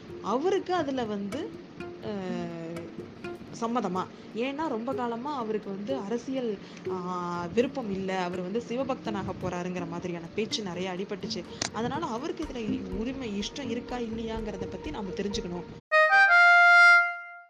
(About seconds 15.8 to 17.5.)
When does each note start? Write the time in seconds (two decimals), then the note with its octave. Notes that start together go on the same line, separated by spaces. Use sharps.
15.93 D#5
16.11 G5
16.30 F5